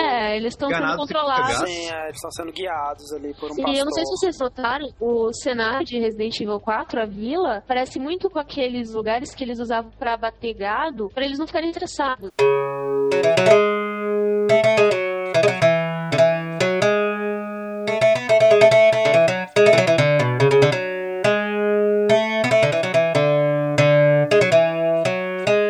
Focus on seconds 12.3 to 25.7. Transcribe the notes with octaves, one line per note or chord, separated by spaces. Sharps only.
C#3
F#3
E3
F#3
A3
G#3
A3
A3
G#3
F#3
E3
G#3
F#3
E3
D3
E3
F#3
G#3
A3
A3
B3
A3
A3
G#3
A3
A3
A3
D3
E3
F#3
G#3
A3
E3
F#3
E3
D3
B2
C#3
C#3
D3
F#3
G#3
A3
B3
A3
D3
E3
F#3
E3
D3
D3
G#3
F#3
E3
F#3
G#3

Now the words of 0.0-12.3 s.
É, eles estão sendo controlados. Sim, é, eles estão sendo guiados ali por um E pastor. eu não sei se vocês notaram, o cenário de Resident Evil 4, a vila, parece muito com aqueles lugares que eles usavam pra bater gado, pra eles não ficarem estressados.